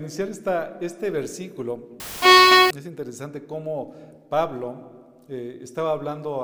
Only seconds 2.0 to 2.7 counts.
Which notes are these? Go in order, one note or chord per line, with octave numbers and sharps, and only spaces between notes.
F#4